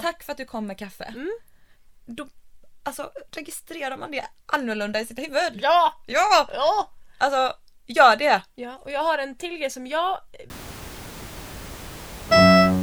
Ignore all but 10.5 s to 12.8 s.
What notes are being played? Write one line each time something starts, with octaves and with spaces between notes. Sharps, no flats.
F#2 E5